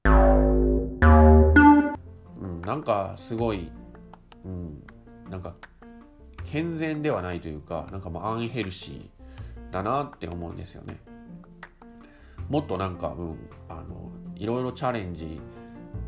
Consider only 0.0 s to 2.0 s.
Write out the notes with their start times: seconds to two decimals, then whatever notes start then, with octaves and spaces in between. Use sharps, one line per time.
0.05 G#1
1.02 D#2
1.56 D4